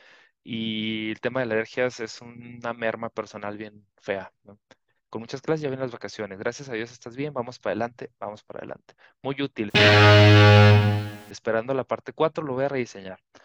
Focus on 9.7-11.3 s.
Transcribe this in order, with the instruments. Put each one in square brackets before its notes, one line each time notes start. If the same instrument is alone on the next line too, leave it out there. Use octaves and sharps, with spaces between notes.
[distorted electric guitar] G#2 G#3